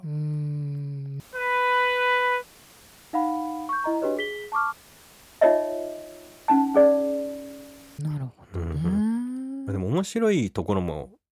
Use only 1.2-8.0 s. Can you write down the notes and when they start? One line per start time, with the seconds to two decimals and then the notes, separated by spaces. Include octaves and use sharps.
1.34 B4
3.13 D#4 F5 F#5 B5
3.69 C#6 G6
3.84 E4 D#5 A#5
4.01 D4 F#4 G4 B4 C#5 D#5
4.17 G#4 B6 G7
4.52 A5 C#6 D6 F6
5.41 D#4 F4 C#5 D#5 E5
6.48 C#4 D#4 A5
6.74 C#4 G#4 D5